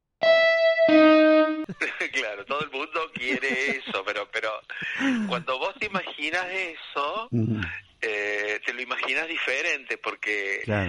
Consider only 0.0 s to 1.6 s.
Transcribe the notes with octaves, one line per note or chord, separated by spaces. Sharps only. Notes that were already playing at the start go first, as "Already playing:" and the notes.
E5
D#4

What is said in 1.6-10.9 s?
claro, todo el mundo quiere eso, pero pero cuando vos te imaginas eso, eh, te lo imaginas diferente porque